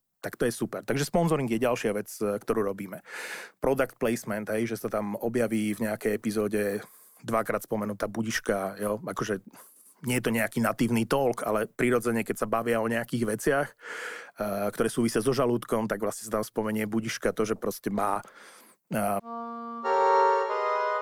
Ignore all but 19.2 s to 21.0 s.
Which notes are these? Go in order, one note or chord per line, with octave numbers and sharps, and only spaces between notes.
A#3
G4 A4 A#4 C#5 A#5 F6
G#4 B4 D#5 C6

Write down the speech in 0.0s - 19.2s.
tak to je super. Takže sponsoring je ďalšia vec, e, ktorú robíme. Product placement, hej, že sa tam objaví v nejakej epizóde dvakrát spomenutá budiška, jo, akože nie je to nejaký natívny talk, ale prirodzene, keď sa bavia o nejakých veciach, uh, ktoré súvisia so žalúdkom, tak vlastne sa tam spomenie budiška to, že proste má uh,